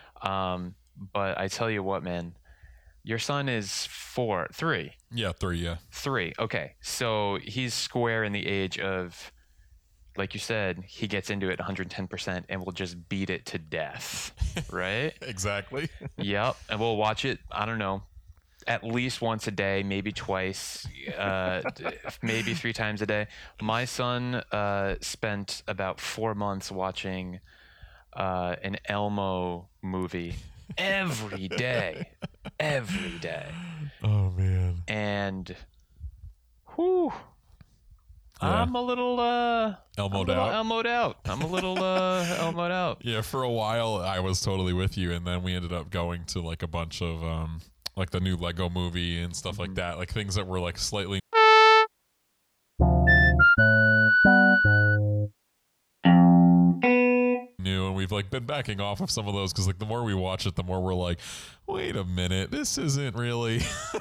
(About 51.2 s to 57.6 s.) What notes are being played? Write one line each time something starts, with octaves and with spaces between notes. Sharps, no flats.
A4
D2 C3 F3
A6
F6
A2 F#6
G3 B3
G#2
F2
B3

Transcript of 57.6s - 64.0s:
new, and we've like been backing off of some of those because like the more we watch it, the more we're like, wait a minute, this isn't really,